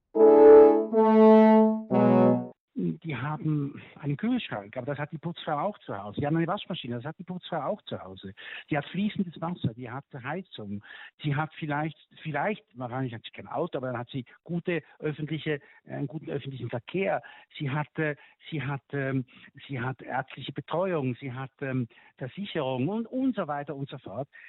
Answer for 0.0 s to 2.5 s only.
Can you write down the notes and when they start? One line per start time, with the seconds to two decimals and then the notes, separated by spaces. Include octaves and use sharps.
0.16 A3 D4 E4 G#4 A4
0.93 A3
1.91 B2 F#3 G#3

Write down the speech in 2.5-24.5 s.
die haben einen Kühlschrank, aber das hat die Putzfrau auch zu Hause. Die haben eine Waschmaschine, das hat die Putzfrau auch zu Hause. Die hat fließendes Wasser, die hat Heizung. Sie hat vielleicht, vielleicht, wahrscheinlich hat sie kein Auto, aber dann hat sie gute öffentliche, einen guten öffentlichen Verkehr. Sie hat, äh, sie hat, ähm, sie hat ärztliche Betreuung, sie hat ähm, Versicherung und, und so weiter und so fort.